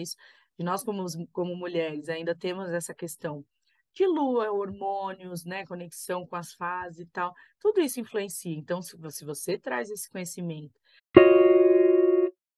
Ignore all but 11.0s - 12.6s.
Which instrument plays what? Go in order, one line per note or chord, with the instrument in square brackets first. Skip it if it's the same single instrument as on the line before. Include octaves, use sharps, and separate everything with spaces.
[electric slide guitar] F4 F#4 C#5 D#5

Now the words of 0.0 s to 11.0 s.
isso, de nós, como, como mulheres, ainda temos essa questão de lua, hormônios, né? Conexão com as fases e tal. Tudo isso influencia. Então, se, se você traz esse conhecimento,